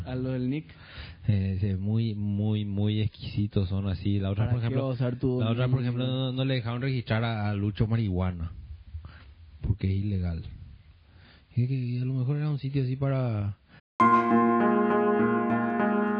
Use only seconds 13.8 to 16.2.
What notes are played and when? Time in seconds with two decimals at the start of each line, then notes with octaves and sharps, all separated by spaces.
14.00 A#2 C6
14.31 A#2
14.60 G#3
14.90 G#3
15.19 A#2
15.50 A#2
15.79 G#3